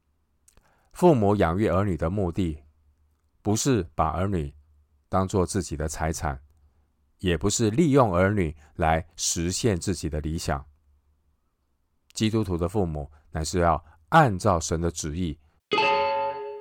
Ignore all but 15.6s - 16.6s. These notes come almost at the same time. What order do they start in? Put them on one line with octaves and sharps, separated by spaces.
G#4 A5 C#5